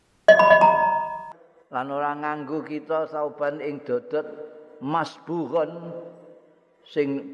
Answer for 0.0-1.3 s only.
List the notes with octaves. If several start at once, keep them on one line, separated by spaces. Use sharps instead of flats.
D#5
B5
D#5
A#5